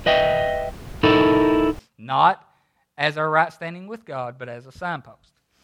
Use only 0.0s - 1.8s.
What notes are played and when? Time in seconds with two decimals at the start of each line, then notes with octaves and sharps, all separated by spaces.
0.06 B4 D#5 E5 G5
1.03 D#4 E4 A4 A#4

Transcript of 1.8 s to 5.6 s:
Not as our right standing with God, but as a signpost.